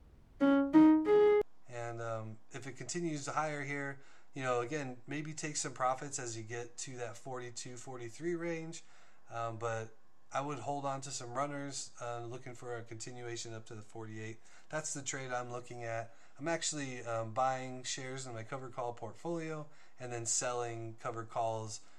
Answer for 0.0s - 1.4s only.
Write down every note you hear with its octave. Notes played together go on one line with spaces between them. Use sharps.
C#4
D#4
G#4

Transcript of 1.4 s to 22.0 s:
and um, if it continues higher here you know again maybe take some profits as you get to that 42 43 range um, but I would hold on to some runners uh, looking for a continuation up to the 48 that's the trade I'm looking at I'm actually um, buying shares in my cover call portfolio and then selling cover calls